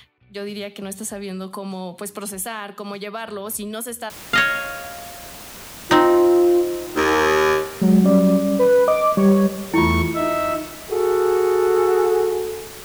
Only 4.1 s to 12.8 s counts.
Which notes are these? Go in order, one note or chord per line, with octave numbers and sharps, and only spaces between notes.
C#5 D#5 F5
C4 D#4 F4
D#2
F#3 G#3
G3 C#4 D5
B4
D#5 D6
G3 C#5
E2 A3 E4 F4 C#6
D#4 E5
F#4 G#4 A4